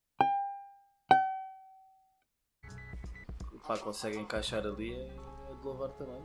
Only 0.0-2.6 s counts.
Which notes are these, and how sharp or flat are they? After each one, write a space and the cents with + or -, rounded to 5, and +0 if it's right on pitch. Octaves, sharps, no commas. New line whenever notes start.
G5 +30
G5 -45